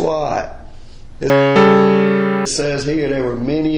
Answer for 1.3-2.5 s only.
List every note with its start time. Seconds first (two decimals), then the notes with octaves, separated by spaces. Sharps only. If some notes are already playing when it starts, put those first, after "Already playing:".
Already playing: C#3 C#5
1.56 G3 A4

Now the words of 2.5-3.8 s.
says here there were many